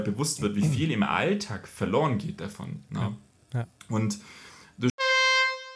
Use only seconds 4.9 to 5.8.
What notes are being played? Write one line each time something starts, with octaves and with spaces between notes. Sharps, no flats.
C5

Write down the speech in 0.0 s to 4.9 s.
bewusst wird, wie viel im Alltag verloren geht davon. Ne? Ja. Ja. Und du